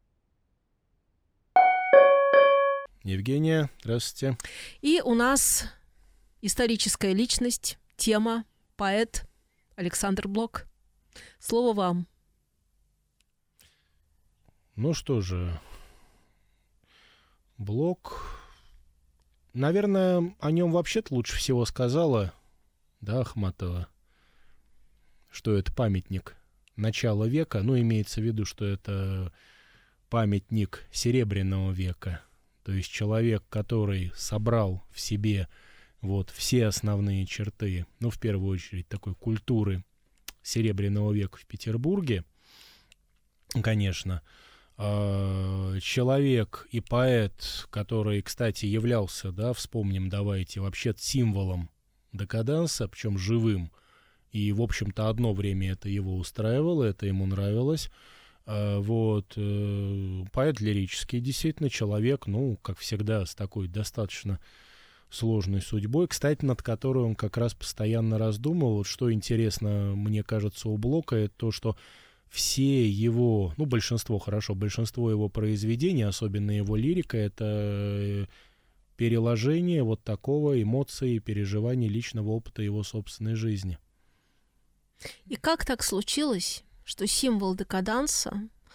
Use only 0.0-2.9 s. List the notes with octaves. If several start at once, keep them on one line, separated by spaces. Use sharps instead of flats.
F#5
C#5
C#5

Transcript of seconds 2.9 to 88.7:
Евгения, здравствуйте. И у нас историческая личность, тема, поэт Александр Блок. Слово вам. Ну что же, Блок, наверное, о нем вообще-то лучше всего сказала, да, Ахматова, что это памятник начала века, ну, имеется в виду, что это памятник Серебряного века, то есть человек, который собрал в себе вот все основные черты, ну, в первую очередь, такой культуры Серебряного века в Петербурге, конечно, Э, человек и поэт, который, кстати, являлся, да, вспомним, давайте, вообще символом декаданса, причем живым, и, в общем-то, одно время это его устраивало, это ему нравилось. Э, вот. Э, поэт лирический, действительно, человек, ну, как всегда, с такой достаточно сложной судьбой, кстати, над которой он как раз постоянно раздумывал. Что интересно, мне кажется, у Блока, это то, что все его, ну, большинство, хорошо, большинство его произведений, особенно его лирика, это э, переложение вот такого эмоций, переживаний личного опыта его собственной жизни. И как так случилось, что символ декаданса